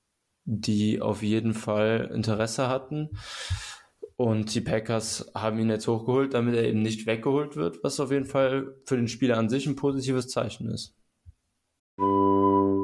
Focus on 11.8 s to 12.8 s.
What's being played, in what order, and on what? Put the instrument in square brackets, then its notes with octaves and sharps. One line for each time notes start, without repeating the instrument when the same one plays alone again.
[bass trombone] G2 [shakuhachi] B5